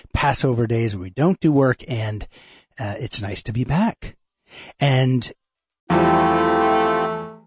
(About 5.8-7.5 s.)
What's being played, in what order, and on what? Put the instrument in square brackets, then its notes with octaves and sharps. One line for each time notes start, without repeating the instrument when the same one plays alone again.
[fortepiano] E2 F3 G3 [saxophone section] A3 [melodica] C4 F4 G4 [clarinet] E4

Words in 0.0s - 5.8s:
Passover days where we don't do work, and uh, it's nice to be back. And